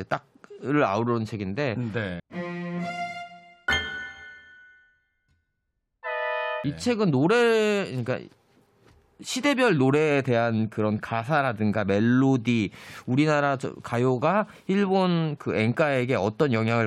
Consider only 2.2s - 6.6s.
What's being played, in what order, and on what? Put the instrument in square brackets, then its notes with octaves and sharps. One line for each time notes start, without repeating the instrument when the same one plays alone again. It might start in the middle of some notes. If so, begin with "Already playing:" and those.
[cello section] F3
F5
[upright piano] F#6 A6 C7 G7
[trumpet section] B4 D#5 E5 A5 B5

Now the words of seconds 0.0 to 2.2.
딱을 아우르는 책인데 네.